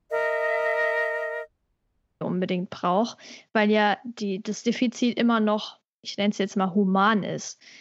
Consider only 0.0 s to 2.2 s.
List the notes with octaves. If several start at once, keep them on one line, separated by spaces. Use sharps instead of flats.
A#4 D#5 E5